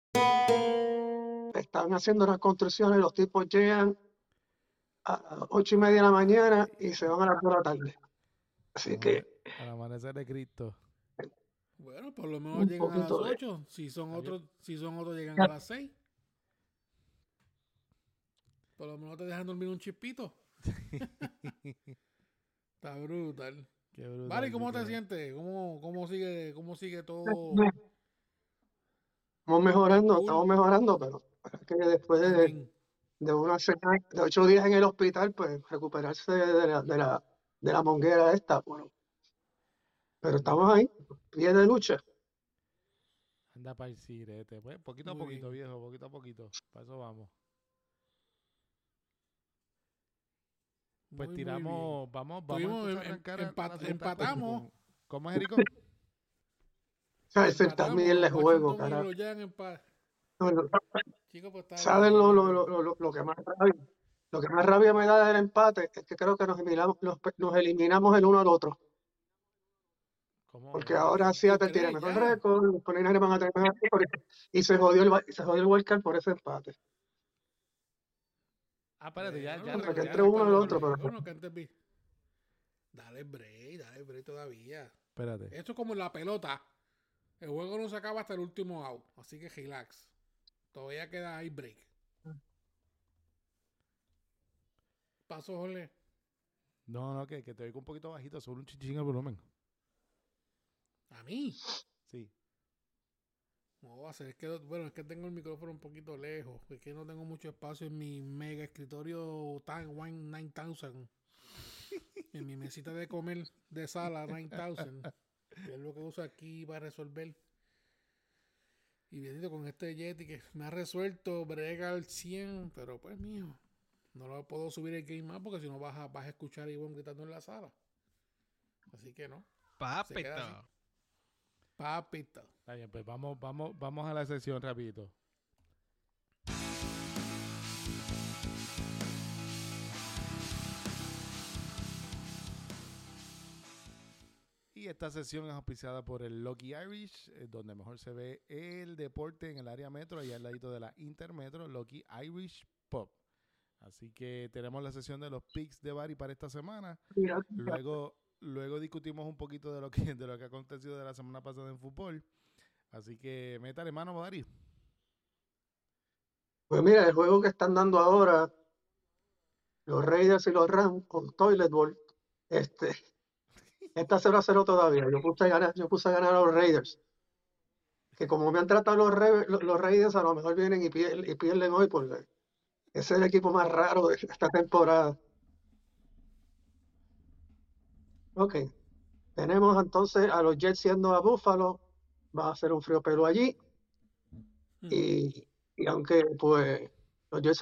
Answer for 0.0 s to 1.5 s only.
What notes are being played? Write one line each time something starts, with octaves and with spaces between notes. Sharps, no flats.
B3
A#3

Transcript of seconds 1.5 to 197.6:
están haciendo las construcciones, los tipos llegan a ocho y media de la mañana y se van a las dos de la tarde. Así que Al amanecer de Cristo. Bueno, por lo menos llegan a las poquito de- 8. Si son otros, si son otros llegan a las 6. Por lo menos te dejan dormir un chispito. Está brutal. Qué brutal, Vale, ¿cómo te sientes? ¿Cómo, cómo sigue, cómo sigue todo? estamos mejorando, estamos mejorando, pero es que después de, de una semana, de ocho días en el hospital, pues recuperarse de la, de la, de la monguera esta, bueno. Pero estamos ahí, pie de lucha. Anda para el sirete. Pues poquito a poquito, bien. viejo, poquito a poquito. Para eso vamos. Pues Muy, muy tiramos, vamos, vamos Tuvimos a em- arrancar a- a empat- empatamos. con- ¿Cómo es, Erico? O sea, ese también le juego, carajo. No, no, Chicos, pues está ¿Sabes bien. lo, lo, lo, lo, lo que más rabia, lo que más rabia me da del empate? Es que creo que nos eliminamos, nos, nos eliminamos el uno al otro. ¿Cómo? Porque ahora Seattle tiene crees? mejor récord, los 49ers van a tener mejor récord. Y se jodió el, y se jodió el por ese empate. Ah, espérate, ya, ya, Bueno, que entre uno al ya- otro, pero- Bueno, que antes vi- Dale break, dale break todavía. Espérate. Esto es como la pelota. El juego no se acaba hasta el último out. Así que relax. Todavía queda ahí break. Paso, Jorge. No, no, que, que te oigo un poquito bajito, solo un chichín el volumen. A mí. No va a ser. Es que, bueno, es que tengo el micrófono un poquito lejos. Es que no tengo mucho espacio en mi mega escritorio One 9000. en mi mesita de comer de sala 9000. Que es lo que uso aquí para resolver. Y bendito con este Yeti que me ha resuelto brega al 100, pero pues mío, no lo puedo subir el game más porque si no vas a, vas a escuchar a Ivonne gritando en la sala. Así que no. Papito. Papito. Está bien, pues vamos, vamos, vamos a la sesión rapidito. Y esta sesión es auspiciada por el Lucky Irish, eh, donde mejor se ve el deporte en el área metro, allá al ladito de la Intermetro, Lucky Irish Pop. Así que tenemos la sesión de los picks de Bari para esta semana. Luego, luego discutimos un poquito de lo que de lo que ha acontecido de la semana pasada en fútbol. Así que métale mano, Bari. Pues mira, el juego que están dando ahora los Raiders y los Rams con Toilet Bowl, este, está 0 a 0 todavía. Yo puse a ganar, yo puse a ganar a los Raiders. Que como me han tratado los, Ra- los, los Raiders, a lo mejor vienen y pierden, y pierden hoy porque ese es el equipo más raro de esta temporada. Ok. Tenemos entonces a los Jets siendo a Buffalo. Va a ser un frío pelo allí. Y, y aunque pues los Jets